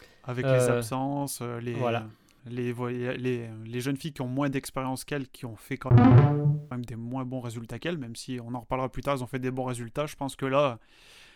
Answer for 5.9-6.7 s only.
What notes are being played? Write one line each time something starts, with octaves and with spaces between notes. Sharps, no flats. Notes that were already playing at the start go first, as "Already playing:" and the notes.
B2
B3
C4
B2
D3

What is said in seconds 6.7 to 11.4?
même des moins bons résultats qu'elle, même si on en reparlera plus tard, elles ont fait des bons résultats. Je pense que là,